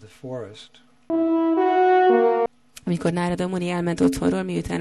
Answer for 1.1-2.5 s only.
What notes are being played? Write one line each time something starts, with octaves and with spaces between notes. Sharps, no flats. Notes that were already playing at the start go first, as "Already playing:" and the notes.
Already playing: E4
F#4
A#3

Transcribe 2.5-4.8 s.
Amikor Nárada Muni elment otthonról, miután